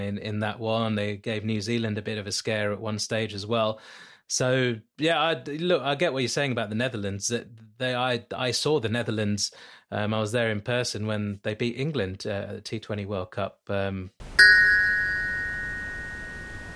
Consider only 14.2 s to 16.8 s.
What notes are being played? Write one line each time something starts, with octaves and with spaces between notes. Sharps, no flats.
F#6 G#6 A#6